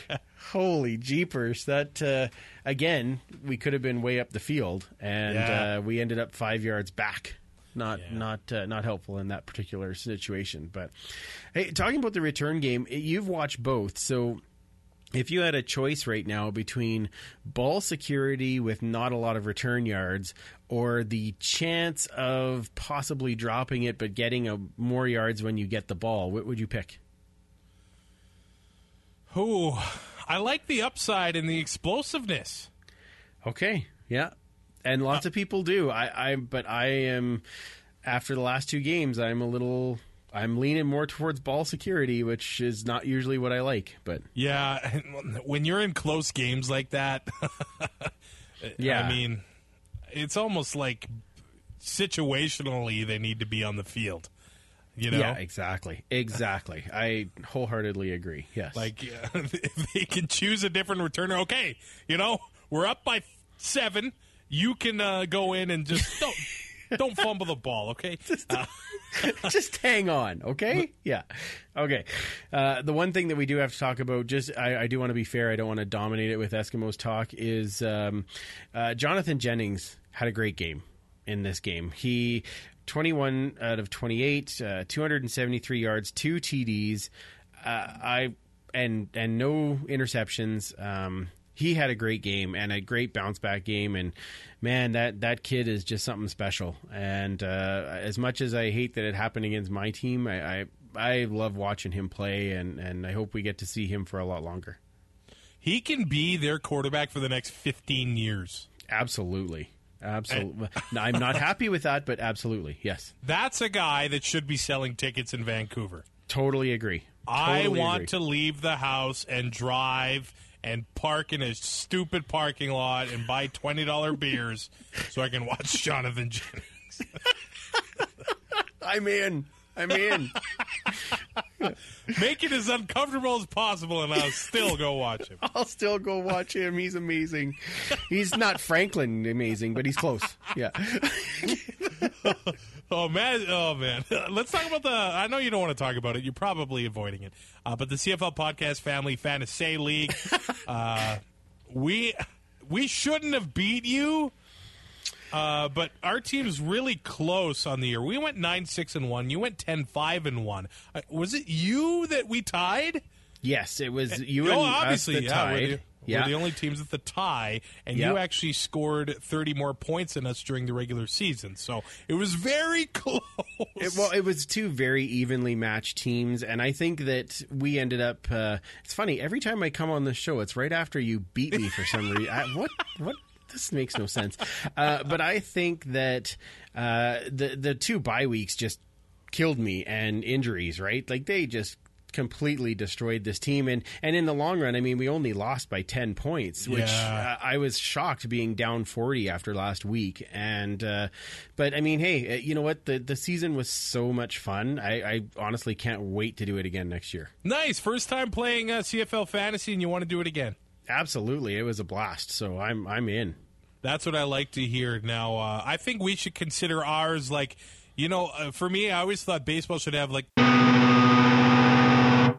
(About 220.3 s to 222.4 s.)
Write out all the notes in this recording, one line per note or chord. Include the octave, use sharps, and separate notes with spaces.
C3 B3